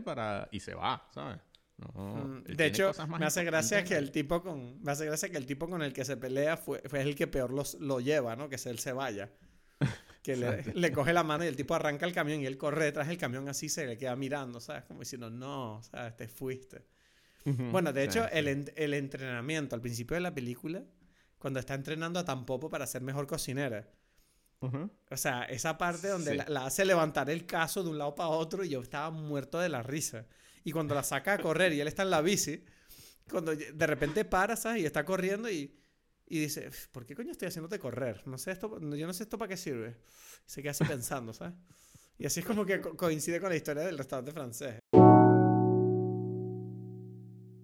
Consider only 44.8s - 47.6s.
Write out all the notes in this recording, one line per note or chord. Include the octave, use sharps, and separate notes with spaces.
A#2 F#3 C#4 D#4 F#4 A4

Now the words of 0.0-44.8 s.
para... y se va, ¿sabes? No, Mm, De hecho, me hace gracia que el tipo con. Me hace gracia que el tipo con el que se pelea fue, fue el que peor los, lo lleva, ¿no? Que es él se vaya. Que le, le coge la mano y el tipo arranca el camión y él corre detrás del camión así se le queda mirando, ¿sabes? Como diciendo, no, ¿sabes? Te fuiste. Bueno, de sí, hecho, sí. el, en- el entrenamiento al principio de la película, cuando está entrenando a Tampopo para ser mejor cocinera. Ujú. O sea, esa parte donde Sí. la, la hace levantar el caso de un lado para otro y yo estaba muerto de la risa. Y cuando la saca a correr y él está en la bici, cuando de repente para, ¿sabes? Y está corriendo y, y dice, ¿por qué coño estoy haciéndote correr? No sé esto, yo no sé esto para qué sirve. Y se queda así pensando, ¿sabes? Y así es como que co- coincide con la historia del restaurante francés.